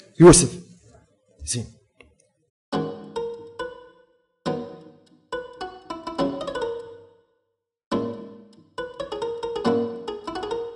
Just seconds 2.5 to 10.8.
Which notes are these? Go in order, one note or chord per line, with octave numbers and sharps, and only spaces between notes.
D#3 G#3 C#4 F#4
A#4
B4
D#3 F#3 B3 D#4
B4
F#4
E4
E4
C#3 F#3 C#4 E4 F#4
D#5
C#5
B4
A#4
A#2 G#3 C#4 E4
B4
C#5
G#4
A#4
A#4
G#4
A#2 F#3 A#3 C#4 E4 F#4
G#4
E4
F#4
G#4
A#4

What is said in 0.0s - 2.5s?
يوسف. زين.